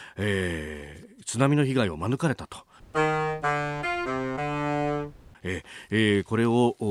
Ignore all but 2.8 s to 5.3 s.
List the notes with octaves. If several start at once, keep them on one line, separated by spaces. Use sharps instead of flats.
D#3
D3
F4
C3
D3